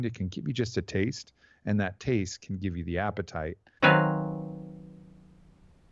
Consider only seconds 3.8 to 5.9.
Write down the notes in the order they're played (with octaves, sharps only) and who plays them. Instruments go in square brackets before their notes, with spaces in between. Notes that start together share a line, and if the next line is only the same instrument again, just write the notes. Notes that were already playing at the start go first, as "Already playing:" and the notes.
[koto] D#3 F#3 C4 B4 F5 G#5